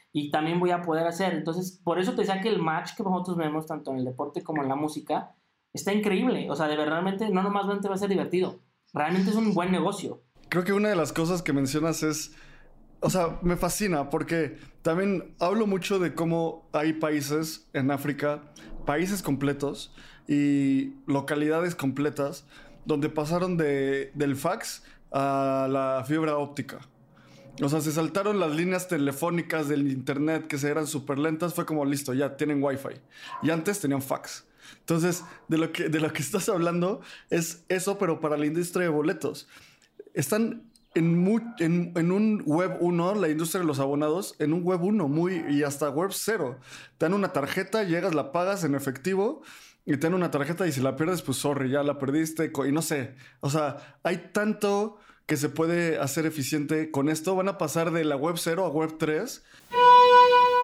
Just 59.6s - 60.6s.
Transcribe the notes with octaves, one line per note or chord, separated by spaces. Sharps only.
B4